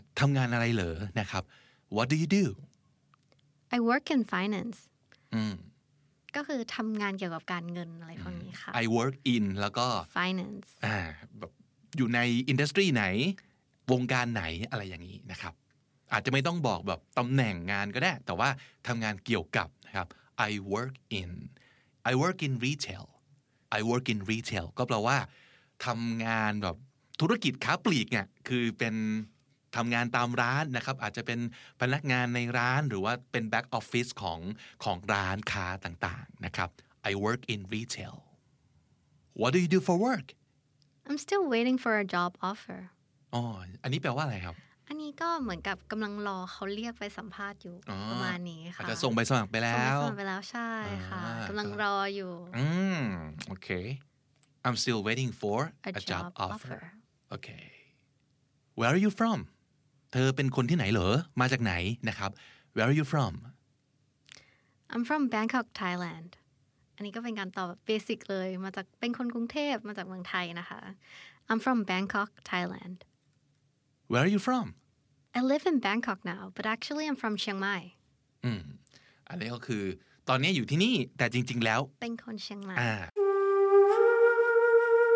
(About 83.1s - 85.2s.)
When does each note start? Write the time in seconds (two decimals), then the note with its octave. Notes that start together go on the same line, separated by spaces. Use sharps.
83.16 G#4
83.20 G4
83.97 A#4